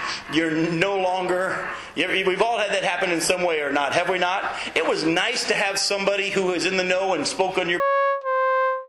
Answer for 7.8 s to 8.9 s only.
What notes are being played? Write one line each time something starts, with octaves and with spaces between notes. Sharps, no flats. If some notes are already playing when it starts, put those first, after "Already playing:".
Already playing: C#5
C5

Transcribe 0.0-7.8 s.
you're no longer. We've all had that happen in some way or not, have we not? It was nice to have somebody who was in the know and spoke on your